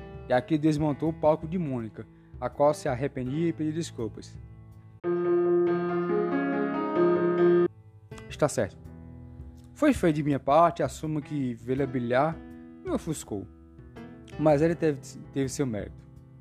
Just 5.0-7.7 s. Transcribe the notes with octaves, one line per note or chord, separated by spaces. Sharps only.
F3
F3
F3
F3
F4
G#3
C#4
G#3
D#4
F3
F3
F3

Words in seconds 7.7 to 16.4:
Está certo. Foi feio de minha parte, assumo que vê-la brilhar me ofuscou. Mas ele teve, teve seu mérito.